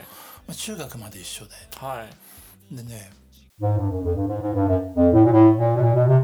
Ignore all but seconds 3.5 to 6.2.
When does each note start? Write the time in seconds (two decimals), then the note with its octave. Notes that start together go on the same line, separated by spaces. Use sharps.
3.61 G#2
3.78 G2
3.90 F#2
4.03 F2
4.15 G2
4.28 G#2
4.41 G#2
4.54 G2
4.67 F#2
4.96 F2
5.13 A2
5.24 A#2
5.31 A2
5.56 A#2
5.76 B2
5.82 A#2
5.95 B2
6.08 C3